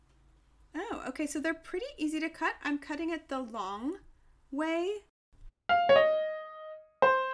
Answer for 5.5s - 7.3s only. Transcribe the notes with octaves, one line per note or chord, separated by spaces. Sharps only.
F5
C#5
D#5
C5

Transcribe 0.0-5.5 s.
Oh, okay, so they're pretty easy to cut. I'm cutting it the long way.